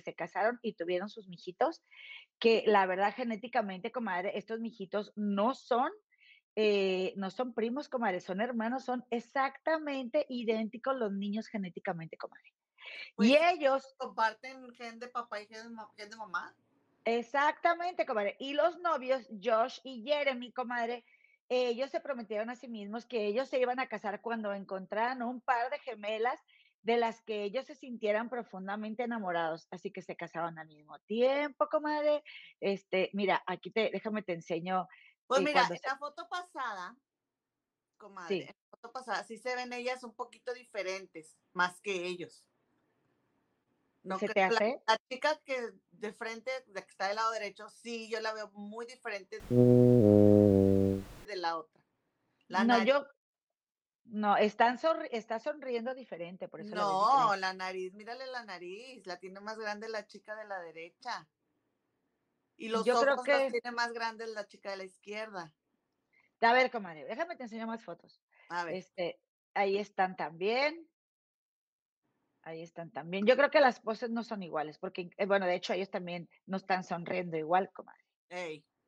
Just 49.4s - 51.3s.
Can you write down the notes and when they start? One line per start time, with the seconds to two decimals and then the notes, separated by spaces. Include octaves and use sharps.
49.51 B2
50.01 G#2
50.50 G2